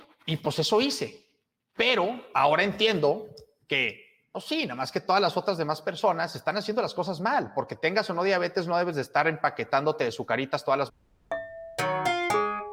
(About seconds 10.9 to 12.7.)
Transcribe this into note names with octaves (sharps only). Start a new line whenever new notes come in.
E5
D#3 F#3
F4
G#3 G#4 G#5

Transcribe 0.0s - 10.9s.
y pues eso hice, pero ahora entiendo que, oh sí, nada más que todas las otras demás personas están haciendo las cosas mal, porque tengas o no diabetes, no debes de estar empaquetándote de sucaritas todas las